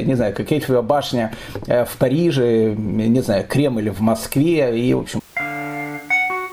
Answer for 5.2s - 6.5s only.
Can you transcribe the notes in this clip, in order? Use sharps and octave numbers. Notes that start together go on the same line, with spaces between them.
D3 F5
F#5
F#4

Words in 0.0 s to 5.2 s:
не знаю, как Эйфелева башня э, в Париже, не знаю, Кремль в Москве, и, в общем,